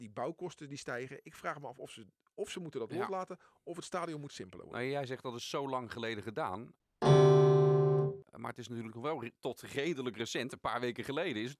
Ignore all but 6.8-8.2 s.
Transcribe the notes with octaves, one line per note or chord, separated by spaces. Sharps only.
D2 C3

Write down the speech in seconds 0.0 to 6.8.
Die bouwkosten die stijgen. Ik vraag me af of ze, of ze moeten dat ja. loslaten of het stadion moet simpeler worden. Nou, jij zegt dat is zo lang geleden gedaan.